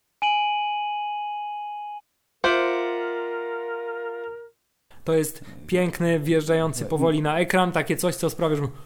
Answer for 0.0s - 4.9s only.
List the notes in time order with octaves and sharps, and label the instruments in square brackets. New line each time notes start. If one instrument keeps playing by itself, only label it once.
[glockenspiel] G#5 D#7 F#7
[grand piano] F4 [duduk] A#4 [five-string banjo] C5 [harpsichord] E5 F#5 D6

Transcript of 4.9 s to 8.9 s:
To jest piękny, wjeżdżający powoli na ekran, takie coś, co sprawia, że